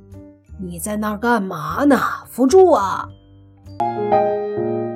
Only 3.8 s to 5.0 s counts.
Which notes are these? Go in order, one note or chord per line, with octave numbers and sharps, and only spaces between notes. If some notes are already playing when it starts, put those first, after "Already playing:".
Already playing: A#2 F5 G#5
G#3
D#5 G5
G#3
A#2